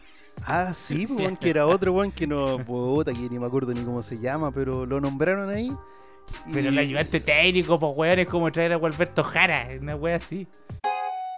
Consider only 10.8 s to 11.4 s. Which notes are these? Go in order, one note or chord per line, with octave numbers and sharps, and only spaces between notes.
G#4 C5 F#5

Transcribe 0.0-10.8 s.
Ah, sí, weón, que era otro weón que no, puta, que ni me acuerdo ni cómo se llama, pero lo nombraron ahí. Pero el ayudante técnico, pues weón, es como traer a Gualberto Jara, una wea así.